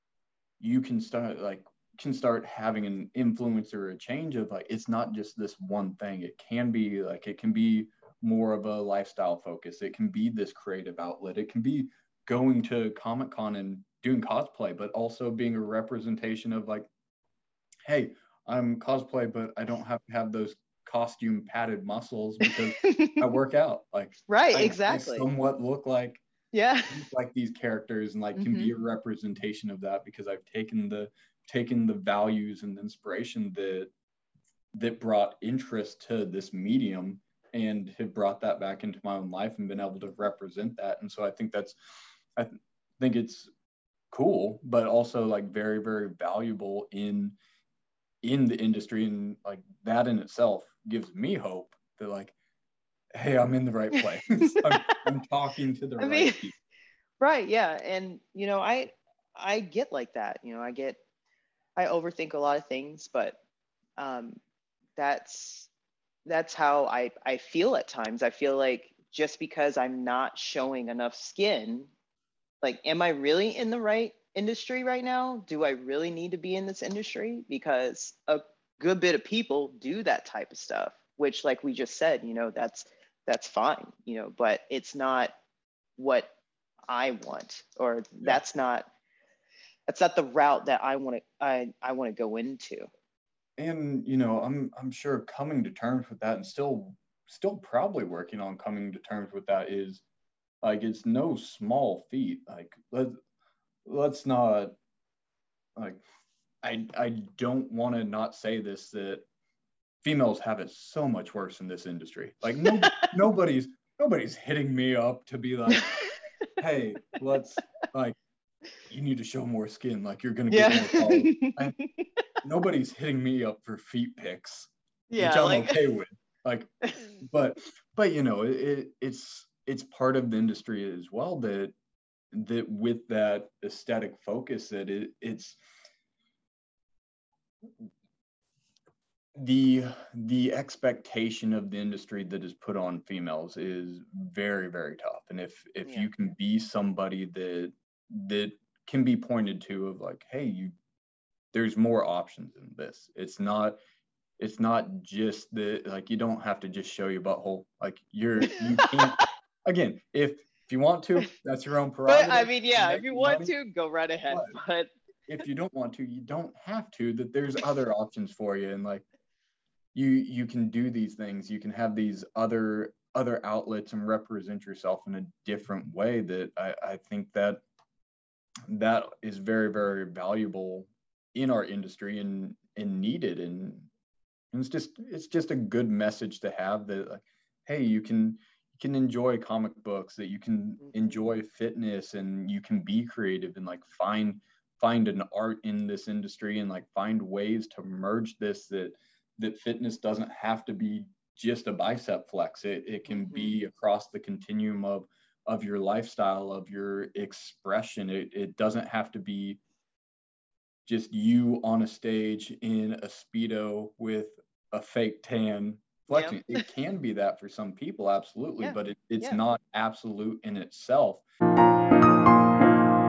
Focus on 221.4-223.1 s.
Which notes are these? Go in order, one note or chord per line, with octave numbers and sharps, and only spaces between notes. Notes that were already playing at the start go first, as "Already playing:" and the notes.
Already playing: A#2 F3 A#3 D#4
A#2 A#5
F3 A#3 D#4
D#6
A#2 C6
F3 A#3 D#4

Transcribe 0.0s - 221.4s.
you can start like can start having an influence or a change of like it's not just this one thing. It can be like it can be more of a lifestyle focus. It can be this creative outlet. It can be going to comic con and doing cosplay but also being a representation of like hey i'm cosplay but i don't have to have those costume padded muscles because i work out. Like right I, exactly. I somewhat look like yeah. Like these characters and like can mm-hmm. be a representation of that because i've taken the taken the values and inspiration that that brought interest to this medium and have brought that back into my own life and been able to represent that. And so i think that's i th- think it's cool but also like very very valuable in in the industry and like that in itself gives me hope that like hey i'm in the right place I'm, I'm, talking to the I right mean, people right yeah and you know i i get like that you know i get I overthink a lot of things, but um, that's that's how I I feel at times. I feel like just because I'm not showing enough skin, like, am I really in the right industry right now? Do I really need to be in this industry? Because a good bit of people do that type of stuff, which, like we just said, you know, that's that's fine, you know, but it's not what I want, or yeah. that's not that's not the route that I want to I, I want to go into. And you know, I'm I'm sure coming to terms with that and still still probably working on coming to terms with that is like it's no small feat. Like let let's not like I I don't want to not say this that females have it so much worse in this industry. Like no nobody's nobody's hitting me up to be like, hey, let's like you need to show more skin. Like you're gonna get yeah. more nobody's hitting me up for feet pics, yeah, which I'm like... okay with. Like, but but you know, it, it's it's part of the industry as well that that with that aesthetic focus that it, it's the the expectation of the industry that is put on females is very very tough. And if if yeah. you can be somebody that that can be pointed to of like hey you there's more options in this. It's not it's not just the like you don't have to just show your butthole. Like you're you can't again if if you want to that's your own prerogative but i mean yeah if you want money, to go right ahead but, but if you don't want to you don't have to that there's other options for you and like you you can do these things. You can have these other other outlets and represent yourself in a different way that i i think that that is very very valuable in our industry and and needed. And, and it's just it's just a good message to have that like hey you can can enjoy comic books that you can mm-hmm. enjoy fitness and you can be creative and like find find an art in this industry and like find ways to merge this that that fitness doesn't have to be just a bicep flex it, it can mm-hmm. be across the continuum of of your lifestyle, of your expression. It, it doesn't have to be just you on a stage in a Speedo with a fake tan Yeah. it can be that for some people, absolutely, yeah. but it, it's yeah. not absolute in itself.